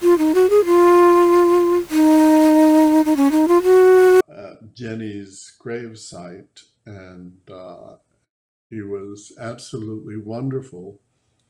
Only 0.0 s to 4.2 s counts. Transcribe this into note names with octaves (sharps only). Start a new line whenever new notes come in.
F4
D#4
F#4
G#4
F4
D#4
D#4
C#4
D#4
F4
F#4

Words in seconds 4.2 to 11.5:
at Jenny's gravesite, and uh, he was absolutely wonderful.